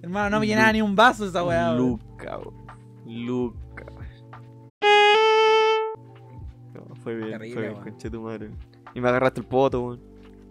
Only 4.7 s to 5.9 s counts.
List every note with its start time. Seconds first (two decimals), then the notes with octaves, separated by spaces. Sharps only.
4.83 G#4
5.14 A4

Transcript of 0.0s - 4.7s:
Hermano, no me llenaba ni un vaso esa weá, weón. Luca, weón. Luca,